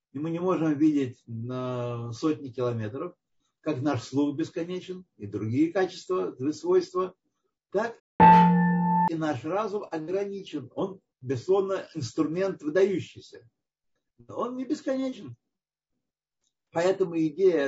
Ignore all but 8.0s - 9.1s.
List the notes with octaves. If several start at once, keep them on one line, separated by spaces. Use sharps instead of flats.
F3 A5